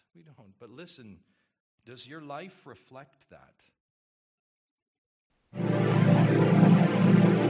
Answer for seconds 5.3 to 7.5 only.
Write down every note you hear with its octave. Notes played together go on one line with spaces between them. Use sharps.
A#2 D3 E3 F3 G3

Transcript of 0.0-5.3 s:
We don't. But listen, does your life reflect that?